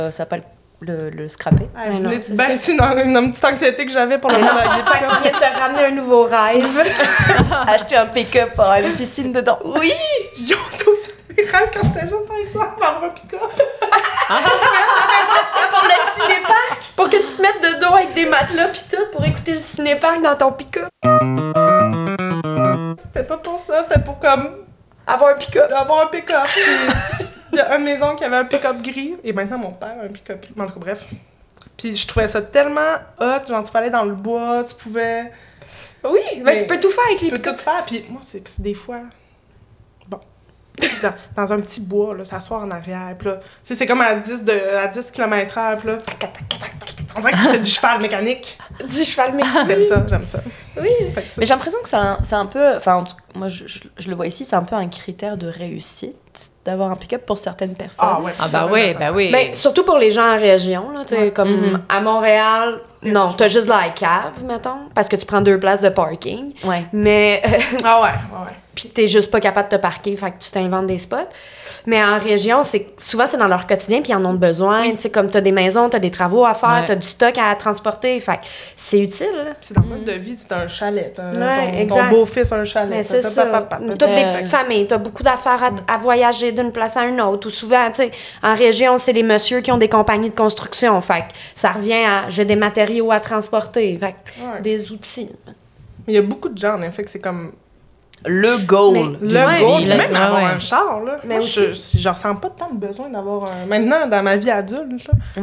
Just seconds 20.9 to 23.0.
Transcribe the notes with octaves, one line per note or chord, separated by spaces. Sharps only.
B2 D#5
C3
D#3
E3 D#5
F#3
A2
E3
G3
F#3
E3
D#3
C3 D#5
F#3
E3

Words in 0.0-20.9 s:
le, pas le, le, le scraper. Ah, non, venez c'est une, une, une petite anxiété que j'avais Fait qu'on vient de te ramener un nouveau rêve. Acheter un pick-up pour avoir une piscine dedans. Oui! Yo, c'était aussi mes rêves quand j'étais jeune, par exemple, avoir un pick-up. pour le cinéparc. Pour que tu te mettes de dos avec des matelas pis tout pour écouter le cinéparc dans ton pick-up.